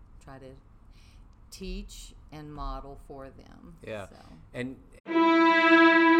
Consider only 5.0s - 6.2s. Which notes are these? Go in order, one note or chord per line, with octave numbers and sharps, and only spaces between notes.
E4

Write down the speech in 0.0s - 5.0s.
try to teach and model for them. Yeah, so. and